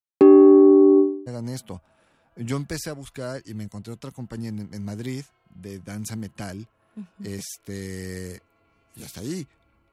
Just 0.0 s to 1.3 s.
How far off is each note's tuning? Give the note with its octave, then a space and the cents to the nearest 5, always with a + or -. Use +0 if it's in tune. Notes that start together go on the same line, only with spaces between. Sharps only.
D4 +0 G4 -15